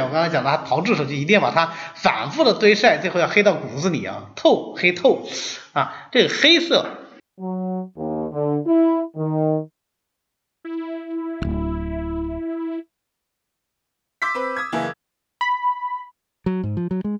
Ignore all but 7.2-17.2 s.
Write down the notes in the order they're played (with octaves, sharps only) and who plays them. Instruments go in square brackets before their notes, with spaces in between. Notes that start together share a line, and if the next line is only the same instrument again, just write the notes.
[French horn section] F#3
D#2
D3
E4
D#3
[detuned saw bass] E4
[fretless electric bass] D1 G1
[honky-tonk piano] C6 D6 E6 G6 B6
C4 B4
D#6 E6 G#6
F#1 E3 A#3 E4 G#4
[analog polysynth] B5
[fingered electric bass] F#3
G#2
F3
F#3
G#3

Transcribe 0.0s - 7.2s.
我刚才讲的它炮制时候就一定要把它反复的堆晒，最后要黑到骨子里啊，透黑透啊，这个黑色